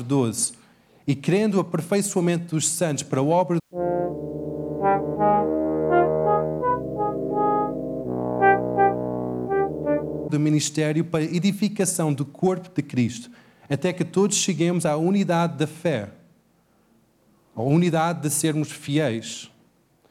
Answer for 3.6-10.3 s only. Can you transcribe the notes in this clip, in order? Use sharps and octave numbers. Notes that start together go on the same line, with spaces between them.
D#2 D3 F3
G3
D#2 D#3 G#3
F4
G#4
C2 C3 D#3 B4
G#4
G#4
B1 B2
G4
G4
D#2 D3 G4
D4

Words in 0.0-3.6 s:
12, e crendo o aperfeiçoamento dos santos para a obra